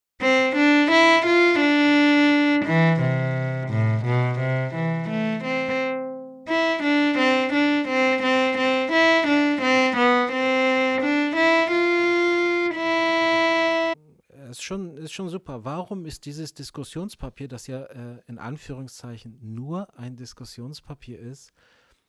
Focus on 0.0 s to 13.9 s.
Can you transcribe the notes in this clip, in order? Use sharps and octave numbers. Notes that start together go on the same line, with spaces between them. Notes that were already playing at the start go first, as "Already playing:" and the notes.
C4
D4
E4
F4
D4
E3
C3
A2
B2
C3
E3
A3
C4
E4
D4
C4
D4
C4
C4
C4
E4
D4
C4
B3
C4
D4
E4
F4
E4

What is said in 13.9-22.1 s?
Es ist schon, ist schon super. Warum ist dieses Diskussionspapier, das ja äh, in Anführungszeichen nur ein Diskussionspapier ist,